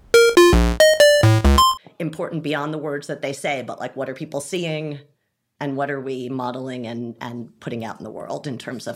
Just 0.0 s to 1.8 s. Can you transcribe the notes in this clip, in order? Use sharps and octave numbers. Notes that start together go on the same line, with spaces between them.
A#4
F4
A#1
D#5
D5
A2
C#2
C6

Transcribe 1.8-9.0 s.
important beyond the words that they say but like what are people seeing and what are we modeling and and putting out in the world in terms of